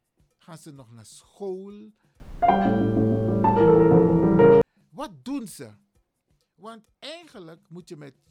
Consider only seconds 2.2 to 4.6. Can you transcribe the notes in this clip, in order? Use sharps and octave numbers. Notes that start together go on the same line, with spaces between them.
F5
G3 G5
A2
A2
A2
A2
G3
G3 A5
A#4
E3
A4
E3 A#4
F2
E3
G3
C#3 A#4